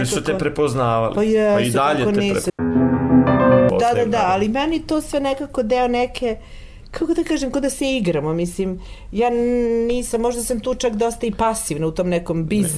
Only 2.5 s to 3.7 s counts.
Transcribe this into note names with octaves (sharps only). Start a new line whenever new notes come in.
E2
C3 E3
E2
C3 E3
C2 D5
B2 C5
D5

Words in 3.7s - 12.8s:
Da, da, prepoznaju. da, naravno. ali meni to sve nekako deo neke kako da kažem, kod da se igramo, mislim, ja nisam, možda sam tu čak dosta i pasivna u tom nekom biznis.